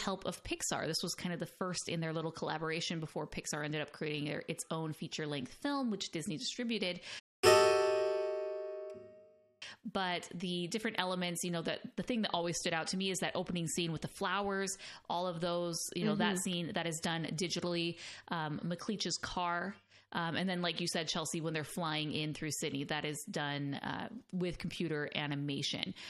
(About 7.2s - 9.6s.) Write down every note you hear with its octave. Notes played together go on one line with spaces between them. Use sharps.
F#4 G4 A4 D#5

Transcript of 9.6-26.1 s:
But the different elements, you know, that the thing that always stood out to me is that opening scene with the flowers, all of those, you know, that scene that is done digitally, um, McLeach's car. Um, and then, like you said, Chelsea, when they're flying in through Sydney, that is done uh, with computer animation.